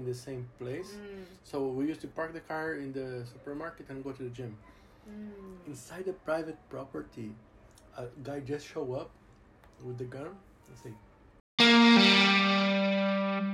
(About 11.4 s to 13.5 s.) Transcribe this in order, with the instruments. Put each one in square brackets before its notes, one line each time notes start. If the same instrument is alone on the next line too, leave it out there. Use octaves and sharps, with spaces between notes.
[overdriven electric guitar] A#3
G3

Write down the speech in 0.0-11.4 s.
the same place. Mm. So we used to park the car in the supermarket and go to the gym. Mm. Inside the private property, a guy just show up with the gun and say,